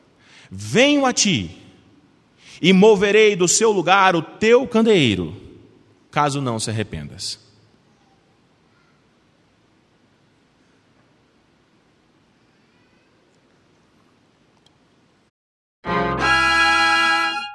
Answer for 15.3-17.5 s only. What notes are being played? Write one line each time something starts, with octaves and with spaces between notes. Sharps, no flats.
C2 C#3 F3
E4 G#5 F6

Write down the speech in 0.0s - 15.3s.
venho a ti e moverei do seu lugar o teu candeeiro, caso não se arrependas.